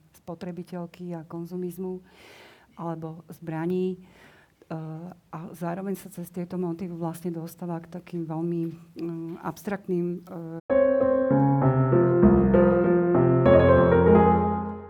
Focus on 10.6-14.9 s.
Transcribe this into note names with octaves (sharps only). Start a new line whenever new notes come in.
C4 C#5
C4
C#3
C3
F3
C2
F3
F3
C3
F2 C#5
D#5
C#5
C5
F2
A#4
G#3 A#4
G#4